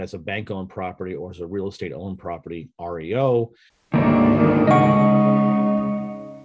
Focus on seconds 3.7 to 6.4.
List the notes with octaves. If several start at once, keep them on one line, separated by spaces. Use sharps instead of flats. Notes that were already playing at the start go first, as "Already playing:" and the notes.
D2 G#2 D#3 A#3 D4 C#5
A#2 D#3
C#3 G#3 D#4 D#5 F#5 C#6